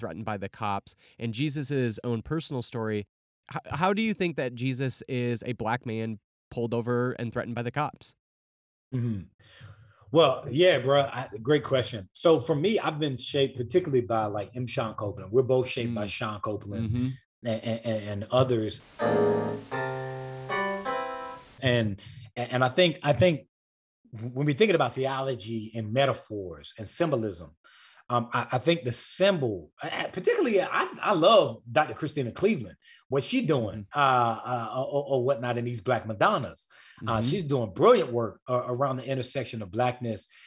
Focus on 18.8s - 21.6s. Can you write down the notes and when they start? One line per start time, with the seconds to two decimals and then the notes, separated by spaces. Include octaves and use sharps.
18.99 A1 E2 G#2 A#3 D4 D#4
19.72 C3 A#4 A5
20.49 G3 F#4 D5 F#5 B5
20.85 C4 E4 B4